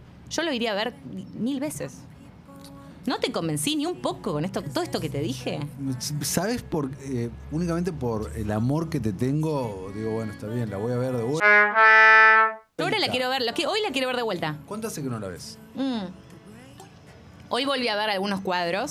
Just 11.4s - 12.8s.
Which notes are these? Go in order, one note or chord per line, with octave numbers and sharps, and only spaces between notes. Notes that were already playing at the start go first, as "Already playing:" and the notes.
Already playing: G#3
A3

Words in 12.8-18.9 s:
Yo ahora la quiero ver, la que- hoy la quiero ver de vuelta. ¿Cuánto hace que no la ves? Mm. Hoy volví a ver algunos cuadros.